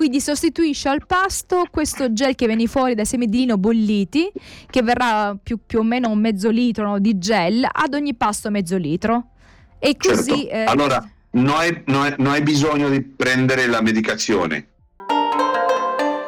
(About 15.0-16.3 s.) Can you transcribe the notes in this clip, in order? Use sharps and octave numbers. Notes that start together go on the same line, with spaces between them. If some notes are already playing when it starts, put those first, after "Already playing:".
Already playing: G3
D4 A#4
D3
C5
A#3
C5
G3
D4 D5